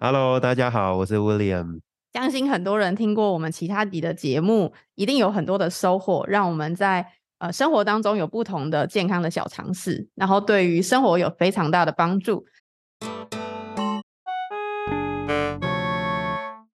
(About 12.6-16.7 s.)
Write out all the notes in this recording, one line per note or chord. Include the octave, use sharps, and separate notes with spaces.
G2 G3 A3
G2 A3 B3
G#3 A4 C6 F#7
F#5
G#4
F#1 D4
D3
D2 C3 F3 A3 C#5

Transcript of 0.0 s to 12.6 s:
Hello，大家好，我是 William。相信很多人听过我们其他集的节目，一定有很多的收获，让我们在呃生活当中有不同的健康的小尝试，然后对于生活有非常大的帮助。